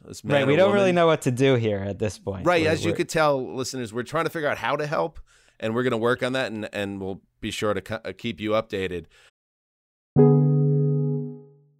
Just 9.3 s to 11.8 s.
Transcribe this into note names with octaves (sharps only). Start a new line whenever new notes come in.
D3 B3 G#4